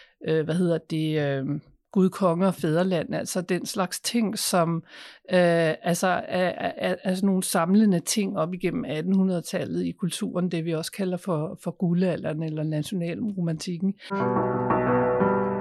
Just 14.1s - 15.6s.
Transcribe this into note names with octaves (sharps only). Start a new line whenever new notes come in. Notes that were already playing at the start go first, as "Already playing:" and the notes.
Already playing: G3
B2
B1
B2
B1
B2
B2
G3